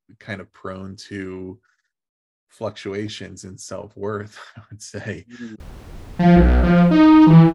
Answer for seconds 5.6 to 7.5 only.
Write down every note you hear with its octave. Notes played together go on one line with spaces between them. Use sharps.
F3
B1
F3
D#4
E3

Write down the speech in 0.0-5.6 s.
kind of prone to fluctuations in self worth, I would say, mm-hmm.